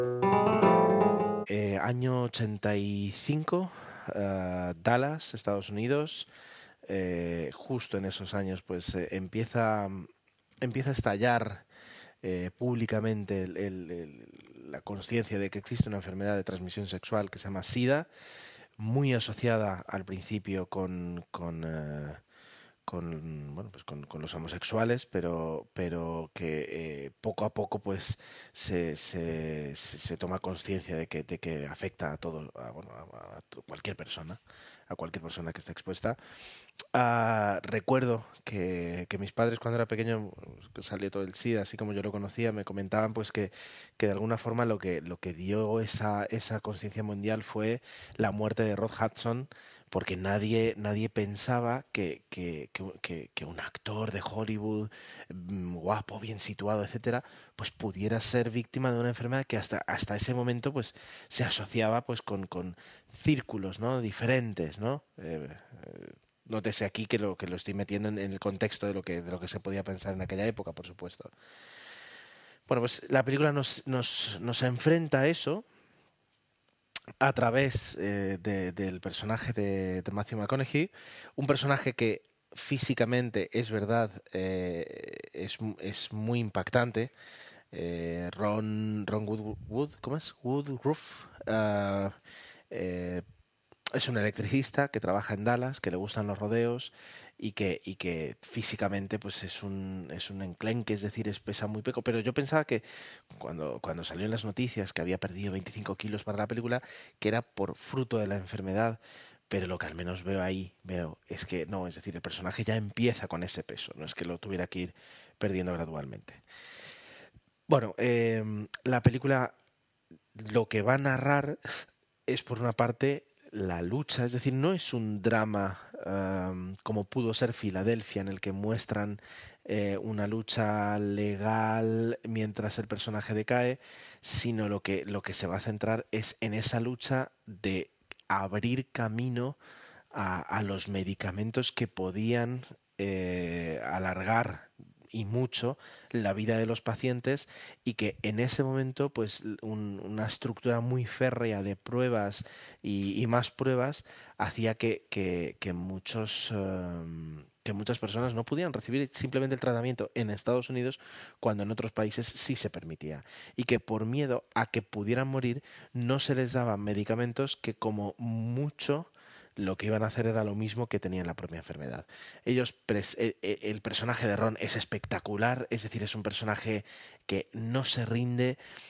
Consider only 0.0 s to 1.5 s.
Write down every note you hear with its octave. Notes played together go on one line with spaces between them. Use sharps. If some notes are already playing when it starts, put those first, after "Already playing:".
Already playing: B2
G3
G#3
A3
G#3
A2 F3 G3 A3
G3
G#3
G#3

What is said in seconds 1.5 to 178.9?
Eh, año 85 uh, Dallas Estados Unidos. Eh, justo en esos años pues eh, empieza empieza a estallar eh, públicamente la conciencia de que existe una enfermedad de transmisión sexual que se llama SIDA, muy asociada al principio con, con, eh, con bueno pues con, los homosexuales pero pero que eh, poco a poco pues se, se, se toma conciencia de que, de que afecta a todo a, bueno, a, cualquier persona a cualquier persona que esté expuesta. Ah, recuerdo que, que, mis padres cuando era pequeño salió todo el SIDA así como yo lo conocía me comentaban pues que, que de alguna forma lo que lo que dio esa esa conciencia mundial fue la muerte de Rod Hudson porque nadie, nadie pensaba que, que, que, que, un actor de Hollywood mm, guapo, bien situado, etcétera, pues pudiera ser víctima de una enfermedad que hasta, hasta ese momento pues se asociaba pues con, con círculos ¿no? diferentes, ¿no? Eh, eh, nótese aquí que lo que lo estoy metiendo en, el contexto de lo que de lo que se podía pensar en aquella época, por supuesto. Bueno, pues la película nos, nos, nos enfrenta a eso, a través eh, del personaje de, Matthew McConaughey, un personaje que físicamente es verdad, eh, es, es, muy impactante. Eh, Ron, Ron Wood, ¿cómo es? Woodruff. Uh, es un electricista que trabaja en Dallas, que le gustan los rodeos y que, y que físicamente pues es un, es un enclenque, es decir, es pesa muy poco. Pero yo pensaba que cuando, cuando salió en las noticias que había perdido 25 kilos para la película, que era por fruto de la enfermedad. Pero lo que al menos veo ahí, veo, es que no, es decir, el personaje ya empieza con ese peso, no es que lo tuviera que ir perdiendo gradualmente. Bueno, em, la película lo que va a narrar es por una parte la lucha, es decir, no es un drama como pudo ser Filadelfia, en el que muestran eh, una lucha legal mientras el personaje decae, sino lo que, lo que se va a centrar es en esa lucha de abrir camino a, a los medicamentos que podían eh, alargar y mucho la vida de los pacientes y que en ese momento pues una estructura muy férrea de pruebas y, más pruebas hacía que, que, muchos em, que muchas personas no pudieran recibir simplemente el tratamiento en Estados Unidos cuando en otros países sí se permitía. Y que por miedo a que pudieran morir no se les daban medicamentos que como mucho lo que iban a hacer era lo mismo que tenían la propia enfermedad. Ellos, eh, eh, el personaje de Ron es espectacular, es decir, es un personaje que no se rinde,